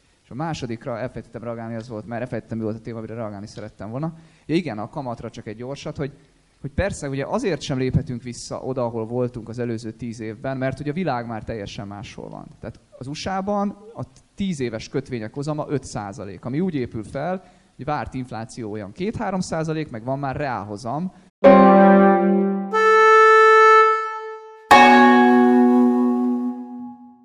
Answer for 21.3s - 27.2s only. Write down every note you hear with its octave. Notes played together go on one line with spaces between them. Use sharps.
G3 C4 F4 C#5
A4
B3 F#4 C#5 G#5